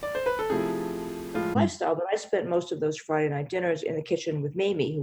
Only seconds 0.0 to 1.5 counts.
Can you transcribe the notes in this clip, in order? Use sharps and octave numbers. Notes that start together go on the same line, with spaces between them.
D5
C5
B4
A4
C3 F3 A3 E4 G#4
A2 F3 G#3 F4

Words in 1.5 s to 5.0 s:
lifestyle. But I spent most of those Friday night dinners in the kitchen with Mamie, who